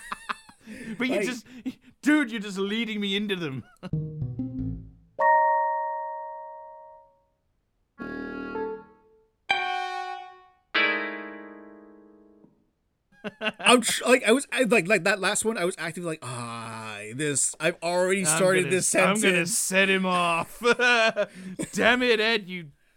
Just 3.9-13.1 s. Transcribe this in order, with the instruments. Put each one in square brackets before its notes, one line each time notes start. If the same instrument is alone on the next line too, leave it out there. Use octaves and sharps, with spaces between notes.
[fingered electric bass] D#3
B2
C4
A1
[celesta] C#5 D#5 A#5 C#6 A#6
[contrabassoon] D#1 [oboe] C#4
[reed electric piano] A4
[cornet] F#4 [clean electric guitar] G5
[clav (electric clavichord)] G#3 A3 D#4 E4 A#4 D5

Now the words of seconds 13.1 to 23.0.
I'm tr- like I was I, like like that last one. I was actively like ah this. I've already started gonna- this I'm sentence. gonna set him off. Damn it, Ed, you